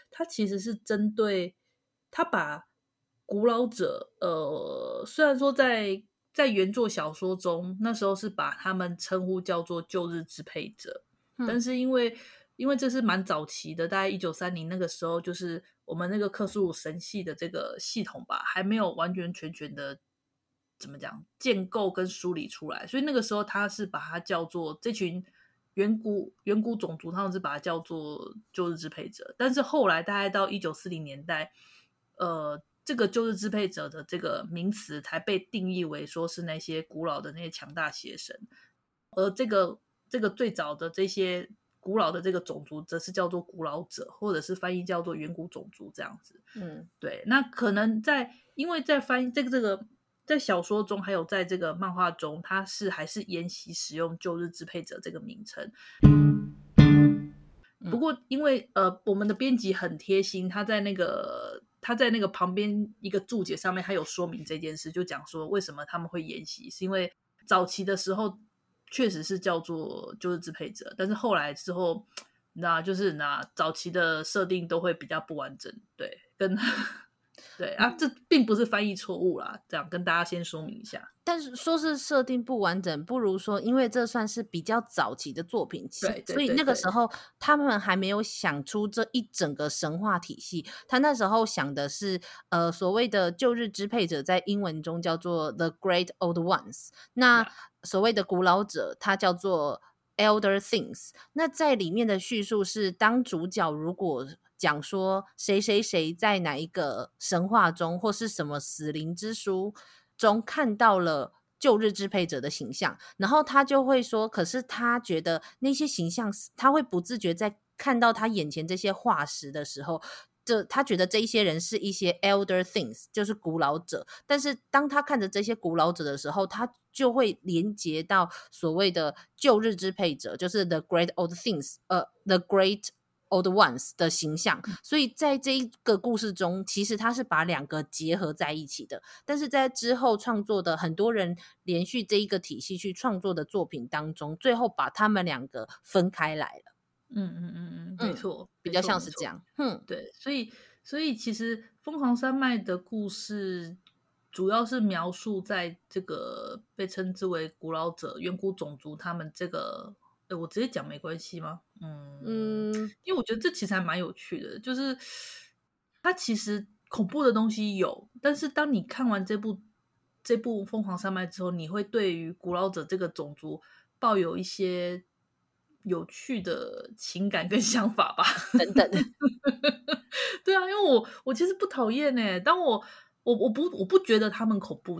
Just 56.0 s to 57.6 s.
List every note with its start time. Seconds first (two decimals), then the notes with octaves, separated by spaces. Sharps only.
56.03 D3 G#3 D4
56.78 D3 G#3 D4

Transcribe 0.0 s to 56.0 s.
它其实是针对它把古老者，呃，虽然说在在原作小说中那时候是把他们称呼叫做旧日支配者，但是因为因为这是蛮早期的，大概一九三零那个时候，就是我们那个克苏鲁神系的这个系统吧，还没有完全全全的怎么讲建构跟梳理出来，所以那个时候他是把它叫做这群远古远古种族，他们是把它叫做旧日支配者。但是后来大概到一九四零年代，呃，这个旧日支配者的这个名词才被定义为说是那些古老的那些强大邪神，而这个这个最早的这些。古老的这个种族则是叫做古老者，或者是翻译叫做远古种族这样子。嗯，对。那可能在因为在翻译这个这个在小说中，还有在这个漫画中，它是还是沿袭使用旧日支配者这个名称。